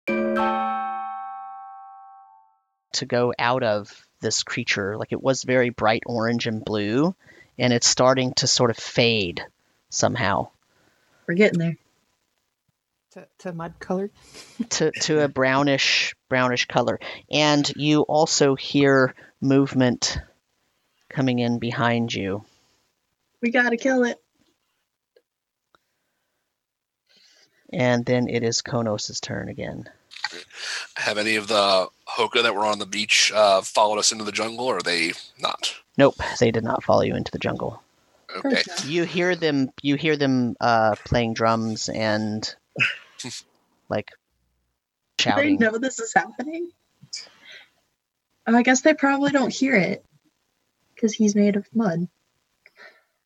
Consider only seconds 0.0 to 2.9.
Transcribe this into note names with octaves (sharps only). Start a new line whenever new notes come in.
A3 F4 C#5 D7
G5 A5 C#6 E6 G6